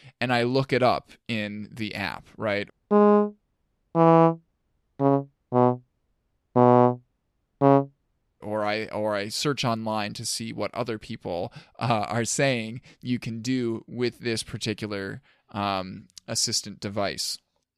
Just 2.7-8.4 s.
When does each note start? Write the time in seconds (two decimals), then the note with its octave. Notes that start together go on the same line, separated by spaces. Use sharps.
2.91 G#3
3.96 E3
5.00 C#3
5.53 B2
6.56 B2
7.61 C#3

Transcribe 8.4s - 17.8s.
Or I or I search online to see what other people uh, are saying you can do with this particular um, assistant device.